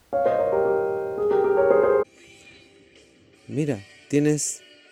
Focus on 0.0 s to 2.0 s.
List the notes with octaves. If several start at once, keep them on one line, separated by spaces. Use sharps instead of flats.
C#5 F5
C5 D#5
A#4 C#5
G4 A#4
G4
G#4
G4 A#4
G4 A#4
A#4 C#5
G#4 C5
G#4 C5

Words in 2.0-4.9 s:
Mira, tienes